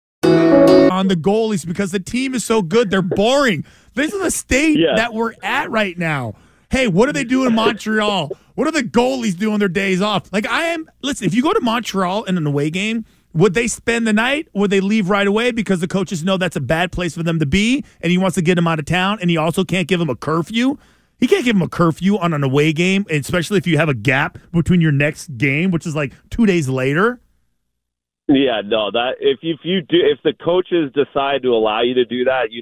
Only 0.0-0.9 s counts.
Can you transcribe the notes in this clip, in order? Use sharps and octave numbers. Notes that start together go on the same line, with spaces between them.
E3 F#4
C#4
F#4